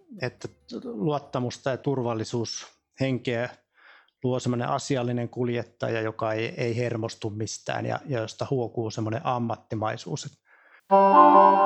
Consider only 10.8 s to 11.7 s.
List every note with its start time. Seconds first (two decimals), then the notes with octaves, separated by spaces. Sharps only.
10.91 G3
11.13 D4 F4
11.33 G3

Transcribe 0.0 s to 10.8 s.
että luottamusta ja turvallisuushenkeä luo semmoinen asiallinen kuljettaja, joka ei, ei hermostu mistään ja, ja josta huokuu semmoinen ammattimaisuus.